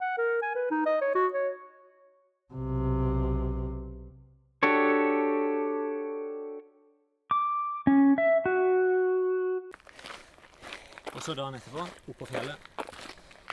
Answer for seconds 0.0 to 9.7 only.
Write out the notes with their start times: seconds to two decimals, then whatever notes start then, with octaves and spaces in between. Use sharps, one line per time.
0.01 F#5
0.18 A#4
0.42 G#5
0.55 B4
0.71 D#4
0.86 D#5
1.01 C#5
1.15 F#4
1.33 C#5
2.54 B1 C3
4.63 D4 F#4 G4 A4 C#5
7.31 D6
7.87 C#4
8.18 E5
8.46 F#4